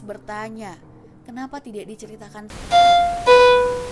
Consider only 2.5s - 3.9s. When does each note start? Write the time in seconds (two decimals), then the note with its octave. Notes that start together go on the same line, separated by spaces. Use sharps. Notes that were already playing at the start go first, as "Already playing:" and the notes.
2.72 F5
3.27 B4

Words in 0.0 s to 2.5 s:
bertanya, "Kenapa tidak diceritakan